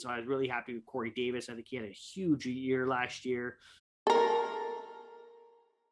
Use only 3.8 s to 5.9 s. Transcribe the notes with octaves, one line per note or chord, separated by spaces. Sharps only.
A4 A#4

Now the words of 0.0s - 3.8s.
So I was really happy with Corey Davis. I think he had a huge year last year,